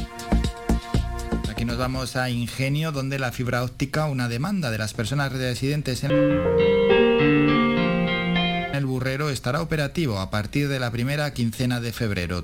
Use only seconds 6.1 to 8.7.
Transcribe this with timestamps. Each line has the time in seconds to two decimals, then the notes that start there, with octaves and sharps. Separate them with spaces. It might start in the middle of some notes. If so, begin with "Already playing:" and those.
Already playing: D3 C5
6.30 F2
6.45 A#4
6.60 G3
6.89 A#3 G4
7.19 D3
7.48 A#3
7.77 F3
8.07 F3
8.36 F4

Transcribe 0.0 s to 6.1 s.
Nos vamos a Ingenio, donde la fibra óptica, una demanda de las personas residentes en